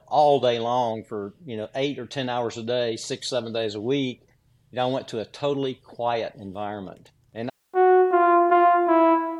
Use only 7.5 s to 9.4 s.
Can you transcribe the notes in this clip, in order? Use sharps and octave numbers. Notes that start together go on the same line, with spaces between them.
F#4
F4
F4
E4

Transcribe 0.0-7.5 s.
all day long for, you know, eight or 10 hours a day, six, seven days a week, you know, I went to a totally quiet environment. And